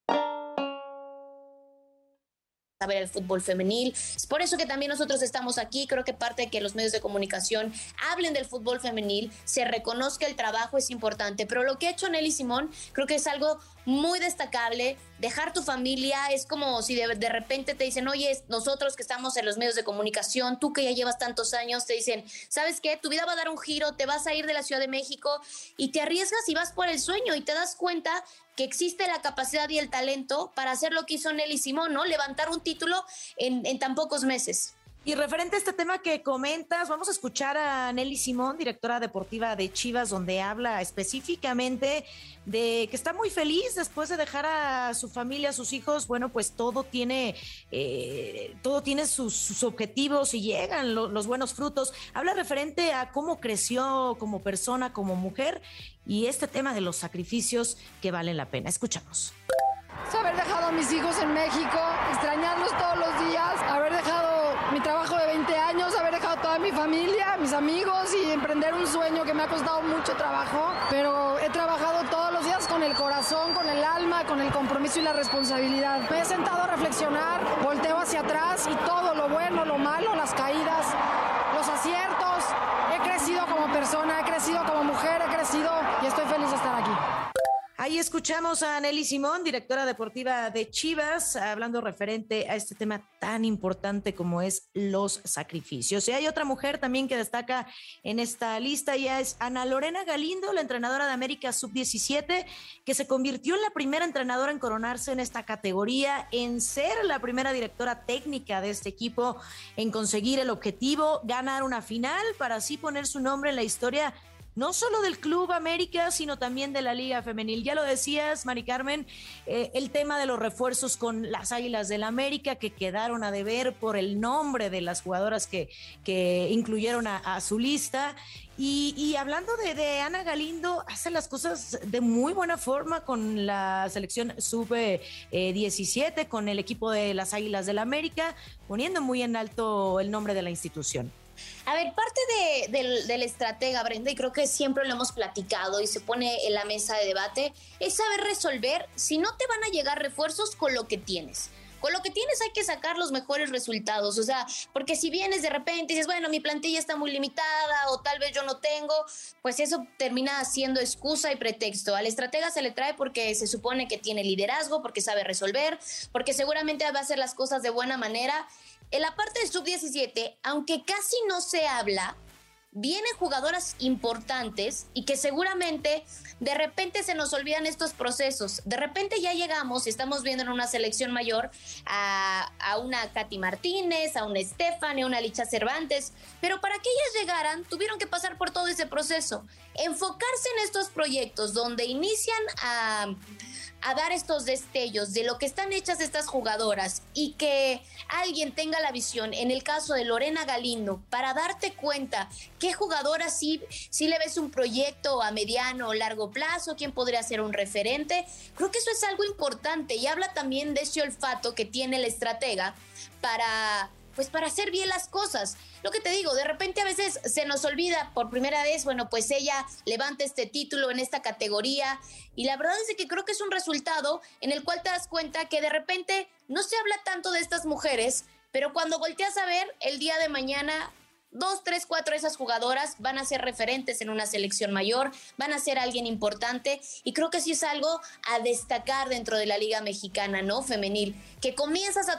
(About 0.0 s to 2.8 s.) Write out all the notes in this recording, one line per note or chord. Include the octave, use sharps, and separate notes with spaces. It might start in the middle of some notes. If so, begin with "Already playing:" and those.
D4 A#4 A#5
C#4